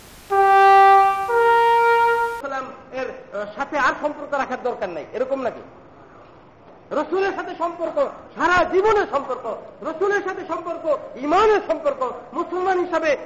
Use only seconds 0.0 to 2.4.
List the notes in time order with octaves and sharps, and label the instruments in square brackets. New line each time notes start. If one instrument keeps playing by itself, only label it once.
[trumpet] G4
A#4